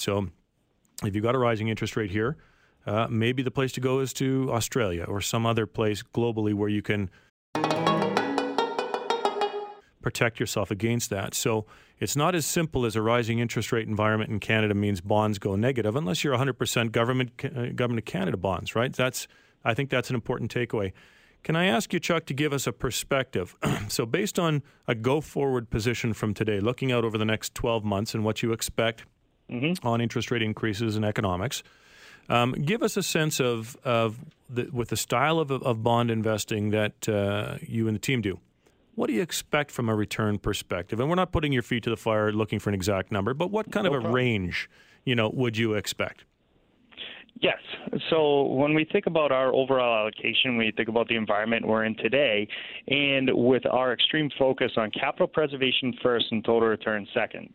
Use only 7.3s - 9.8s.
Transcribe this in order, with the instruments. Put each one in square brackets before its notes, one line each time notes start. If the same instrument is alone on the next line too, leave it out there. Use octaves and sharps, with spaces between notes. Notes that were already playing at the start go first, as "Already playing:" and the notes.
[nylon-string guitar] D#3 [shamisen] D#4
[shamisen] C#4
D#4
[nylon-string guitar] E3
[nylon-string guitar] G#3 [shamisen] C#5
[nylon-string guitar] G3 [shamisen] A#4
[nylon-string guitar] C#4 [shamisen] B4
[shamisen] B4
A#4
B4
B4
A#4
G#4
G#4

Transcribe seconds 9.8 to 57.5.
protect yourself against that. So it's not as simple as a rising interest rate environment in Canada means bonds go negative unless you're 100% government uh, government of Canada bonds, right? That's I think that's an important takeaway. Can I ask you, Chuck, to give us a perspective? so, based on a go forward position from today, looking out over the next 12 months and what you expect mm-hmm. on interest rate increases and economics, um, give us a sense of, of the, with the style of, of bond investing that uh, you and the team do. What do you expect from a return perspective? And we're not putting your feet to the fire looking for an exact number, but what kind no of a problem. range, you know, would you expect? Yes. So when we think about our overall allocation, we think about the environment we're in today, and with our extreme focus on capital preservation first and total return second.